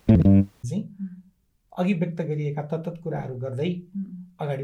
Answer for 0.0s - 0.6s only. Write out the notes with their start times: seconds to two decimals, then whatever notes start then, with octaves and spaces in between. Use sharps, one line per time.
0.09 A2
0.14 F2
0.20 E3
0.25 G2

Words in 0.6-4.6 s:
चाहिँ अघि व्यक्त गरिएका तत्त कुराहरू गर्दै अगाडि